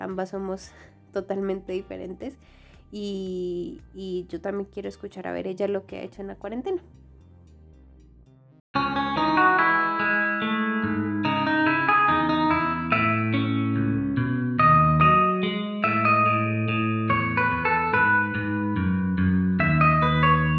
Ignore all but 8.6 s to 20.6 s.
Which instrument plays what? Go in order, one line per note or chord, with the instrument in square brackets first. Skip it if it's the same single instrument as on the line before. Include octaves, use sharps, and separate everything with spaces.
[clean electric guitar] C#2 C#4
C#4
E3 D#4
F#4
G#3 E4
G#3
A3
G#2
C#3 D#4
D#4
C#3 E4
G#4
E2 D#4
D#4
E2 E4
A2 E5
C#4
C#2
B2
D#2 D#5
F#3 D#5
G#3
A2 E5
D#5
A2
A2
E2 C#5
B4
E2
A4
G#2 B4
G#2
F#2
F#2
D#2 E5
D#5
D#2 B4
C#5